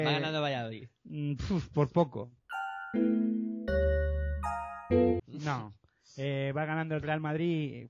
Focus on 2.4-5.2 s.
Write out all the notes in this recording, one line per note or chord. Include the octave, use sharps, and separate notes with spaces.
G5 A5 F6 F#6
A3 B3 E4
D2 G3 C#5 F#6 A#6
F5 G#5 A#5 D#6
F#2 B3 F4 A4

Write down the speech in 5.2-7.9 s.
No. Eh, va ganando el Real Madrid.